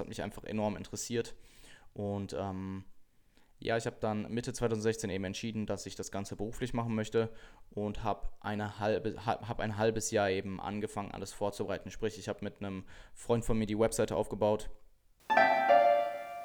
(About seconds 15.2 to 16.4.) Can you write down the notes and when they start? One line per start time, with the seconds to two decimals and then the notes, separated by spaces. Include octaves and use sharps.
15.30 A5
15.37 E5 G5
15.69 D5 F5